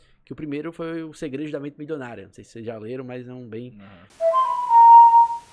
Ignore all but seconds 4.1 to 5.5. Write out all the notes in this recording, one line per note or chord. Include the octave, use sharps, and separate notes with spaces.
E5
C6
B5
B5
A#5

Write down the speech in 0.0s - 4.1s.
Que o primeiro foi O Segredo da Mente Milionária. Não sei se vocês já leram, mas é um bem,